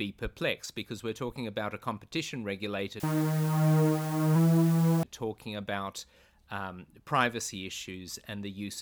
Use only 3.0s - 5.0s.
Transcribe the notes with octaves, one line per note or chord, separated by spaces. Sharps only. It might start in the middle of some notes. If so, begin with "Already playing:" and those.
D#3
E3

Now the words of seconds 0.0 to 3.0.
be perplexed because we're talking about a competition regulator